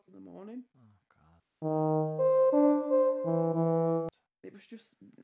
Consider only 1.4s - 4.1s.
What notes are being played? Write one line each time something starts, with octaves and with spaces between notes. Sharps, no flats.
D#3
C5
D4
C5
E3
E3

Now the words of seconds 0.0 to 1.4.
in the morning. Oh.